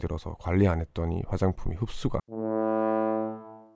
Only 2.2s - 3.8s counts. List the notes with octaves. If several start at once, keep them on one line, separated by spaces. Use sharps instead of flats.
A2